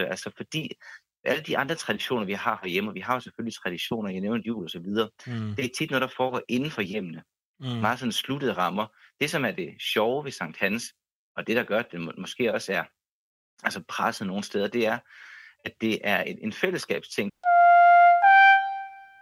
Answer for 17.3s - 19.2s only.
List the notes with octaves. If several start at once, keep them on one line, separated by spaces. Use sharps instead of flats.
F5
G5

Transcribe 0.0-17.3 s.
Altså fordi alle de andre traditioner, vi har herhjemme, og vi har jo selvfølgelig traditioner, jeg nævnte jul og så videre, mm. det er tit noget, der foregår inden for hjemmene. Mm. Meget sådan sluttede rammer. Det, som er det sjove ved Sankt Hans, og det, der gør, at det må, måske også er altså presset nogle steder, det er, at det er en, en fællesskabsting.